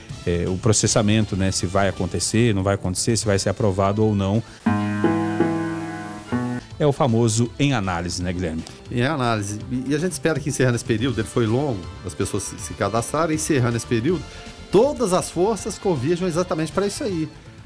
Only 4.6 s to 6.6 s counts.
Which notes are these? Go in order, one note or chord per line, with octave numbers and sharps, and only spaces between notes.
G#2
E3
E3
B2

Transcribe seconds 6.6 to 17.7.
É o famoso em análise, né, Guilherme? Em análise. E a gente espera que encerrando esse período, ele foi longo, as pessoas se, cadastraram, encerrando esse período, todas as forças convirjam exatamente para isso aí.